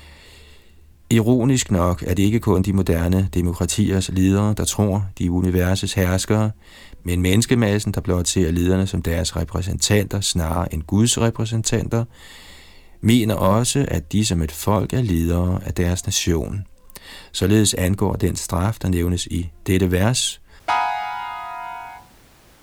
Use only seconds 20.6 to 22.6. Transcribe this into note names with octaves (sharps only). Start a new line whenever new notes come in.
F5 F#5 G#5 A#5 B5 D#6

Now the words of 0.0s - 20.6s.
Ironisk nok er det ikke kun de moderne demokratiers ledere, der tror, de er universets herskere, men menneskemassen, der blot ser lederne som deres repræsentanter snarere end Guds repræsentanter, mener også, at de som et folk er ledere af deres nation. Således angår den straf, der nævnes i dette vers,